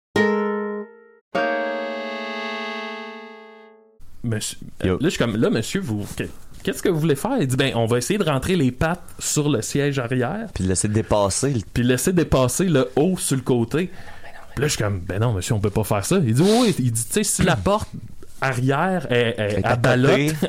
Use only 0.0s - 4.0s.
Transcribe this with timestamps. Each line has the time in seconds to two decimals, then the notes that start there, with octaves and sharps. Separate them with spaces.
0.16 G#3 A4 A#4
1.35 A3 A#3 D#4 G#4 C#5 G6